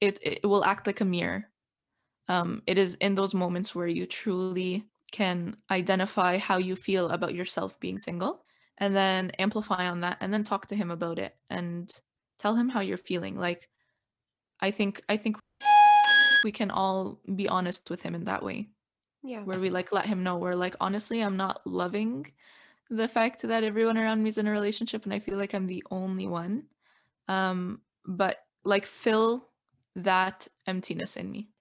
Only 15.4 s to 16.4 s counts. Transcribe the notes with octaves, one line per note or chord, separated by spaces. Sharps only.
G#5
G#6